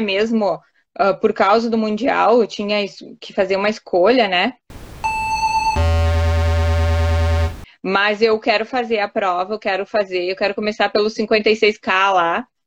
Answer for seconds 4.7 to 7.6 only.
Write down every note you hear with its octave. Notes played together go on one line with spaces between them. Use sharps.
A5
E2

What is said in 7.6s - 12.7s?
Mas eu quero fazer a prova, eu quero fazer, eu quero começar pelo 56K lá